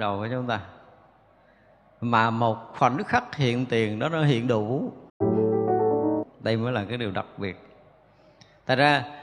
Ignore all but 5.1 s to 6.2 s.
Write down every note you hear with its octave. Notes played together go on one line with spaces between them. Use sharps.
A2 F#3 G4
A4
G4
F#4
A4
D4
D#4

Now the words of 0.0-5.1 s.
đầu của chúng ta. Mà một khoảnh khắc hiện tiền đó nó hiện đủ,